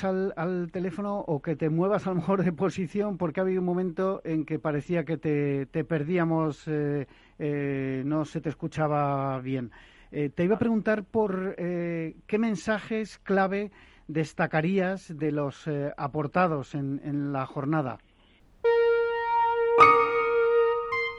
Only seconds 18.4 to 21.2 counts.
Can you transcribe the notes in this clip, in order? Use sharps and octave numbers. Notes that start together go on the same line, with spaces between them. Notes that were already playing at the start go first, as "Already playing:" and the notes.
A#4
D6 D#6 C#7
C6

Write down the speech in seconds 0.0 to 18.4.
al, al, teléfono o que te muevas a lo mejor de posición, porque ha habido un momento en que parecía que te, te perdíamos, eh, eh, no se te escuchaba bien. Eh, te iba a preguntar por eh, qué mensajes clave destacarías de los eh, aportados en, la jornada.